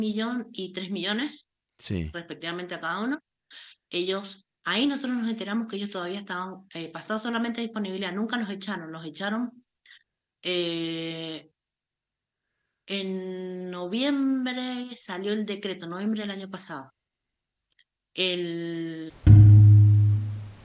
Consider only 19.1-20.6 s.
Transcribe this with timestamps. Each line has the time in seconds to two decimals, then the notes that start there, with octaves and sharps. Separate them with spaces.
19.27 G#2 A#3